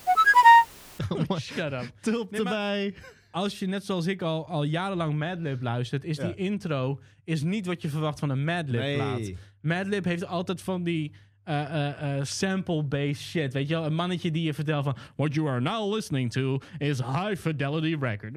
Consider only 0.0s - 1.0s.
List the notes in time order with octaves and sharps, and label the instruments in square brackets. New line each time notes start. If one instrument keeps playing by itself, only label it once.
[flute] F#5
E6
G#6
B5
A#5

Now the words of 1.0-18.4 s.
Shut up. Tulp Nee, maar- erbij. Als je net zoals ik al, al jarenlang Madlib luistert... is Ja. die intro is niet wat je verwacht van een Madlib plaat. Madlib heeft altijd van die eh, eh, eh, sample-based shit. Weet je wel? Een mannetje die je vertelt van... What you are now listening to is high fidelity record.